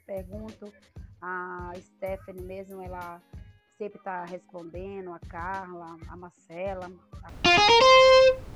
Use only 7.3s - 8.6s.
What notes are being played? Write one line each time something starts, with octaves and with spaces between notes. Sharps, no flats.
F4
G#4
A#4
C5